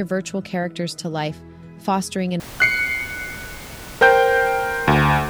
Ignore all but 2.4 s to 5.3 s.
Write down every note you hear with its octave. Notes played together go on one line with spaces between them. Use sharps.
F#6 C7 C#7
A#4 C5 G5 G6
D2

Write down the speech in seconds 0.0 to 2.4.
your virtual characters to life, fostering an